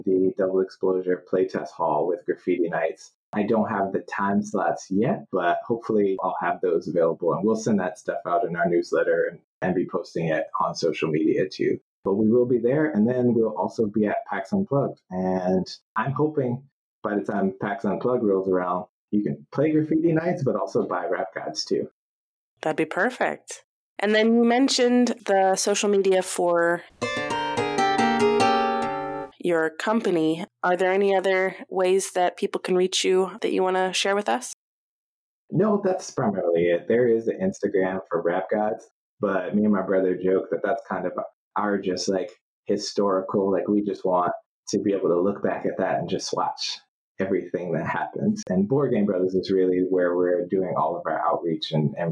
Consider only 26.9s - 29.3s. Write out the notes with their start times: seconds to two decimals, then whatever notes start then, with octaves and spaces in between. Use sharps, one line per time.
27.02 C5 D5
27.17 D3
27.30 A#4 C5
27.57 D3 G#4 A#4
27.78 G4 A4
27.98 A#3 G4 A4
28.19 G#4 A#4
28.40 C#4 G4 A4
28.82 D3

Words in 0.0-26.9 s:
the Double Exposure Playtest Hall with Graffiti Nights. I don't have the time slots yet, but hopefully I'll have those available and we'll send that stuff out in our newsletter and, and be posting it on social media too. But we will be there and then we'll also be at PAX Unplugged. And I'm hoping by the time PAX Unplugged rolls around, you can play Graffiti Nights, but also buy Rap Godz too. That'd be perfect. And then you mentioned the social media for